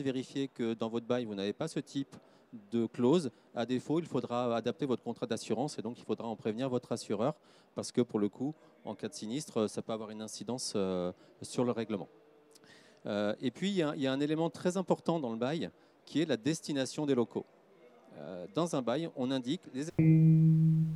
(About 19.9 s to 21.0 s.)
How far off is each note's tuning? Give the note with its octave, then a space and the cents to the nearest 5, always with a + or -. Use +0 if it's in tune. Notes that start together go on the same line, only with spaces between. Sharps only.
D#3 +45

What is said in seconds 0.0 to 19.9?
de vérifier que dans votre bail, vous n'avez pas ce type de clause. À défaut, il faudra adapter votre contrat d'assurance et donc il faudra en prévenir votre assureur parce que pour le coup, en cas de sinistre, ça peut avoir une incidence sur le règlement. Euh, et puis, il y, a, un élément très important dans le bail qui est la destination des locaux. Euh, dans un bail, on indique les